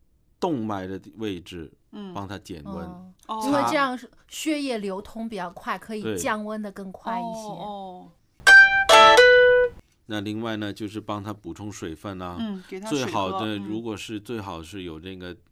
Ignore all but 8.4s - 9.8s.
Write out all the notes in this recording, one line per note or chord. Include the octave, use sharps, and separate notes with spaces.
G5 G6
E4 A4 D5 E5
B4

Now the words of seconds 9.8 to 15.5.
那另外呢，就是帮他补充水分啊。嗯，给他最好的，嗯如果是最好是有那个